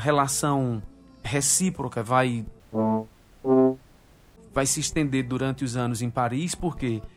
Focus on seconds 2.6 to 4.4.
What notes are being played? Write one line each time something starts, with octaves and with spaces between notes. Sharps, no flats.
A2
C3